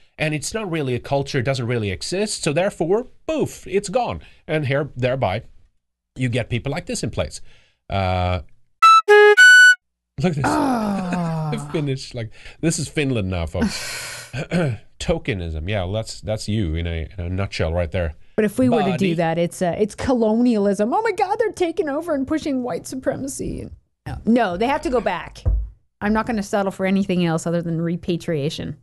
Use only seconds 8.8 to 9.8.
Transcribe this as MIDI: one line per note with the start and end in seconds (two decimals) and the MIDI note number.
8.82 8.99 88
9.08 9.33 68
9.37 9.71 90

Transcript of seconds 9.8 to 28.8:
look at this. Finnish, like this is Finland now, folks. Tokenism, yeah, well, that's that's you in a, in a nutshell, right there. But if we were to do that, it's uh, it's colonialism. Oh my God, they're taking over and pushing white supremacy. No, no they have to go back. I'm not going to settle for anything else other than repatriation.